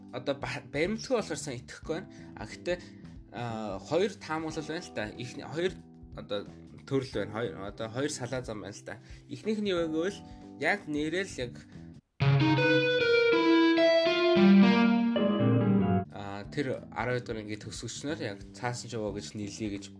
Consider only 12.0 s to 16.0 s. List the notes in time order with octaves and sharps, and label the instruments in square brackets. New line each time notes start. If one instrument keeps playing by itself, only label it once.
[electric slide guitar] C#3
D#4
B4
A#4
E4
E5
F4
G3
A#3
G#3 E4 F#4 G#4 D5
A#2 D3 A#3 C4
G3 G#4
G2 F#3 F5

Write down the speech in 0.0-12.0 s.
одоо баримтгүй болохоор сайн итгэхгүй байна. А гэтээ хоёр таамаглал байна л да. Их хоёр одоо төрөл байна. Хоёр одоо хоёр салаа зам байна л да. Эхнийх нь юу гэвэл яг нэрэл яг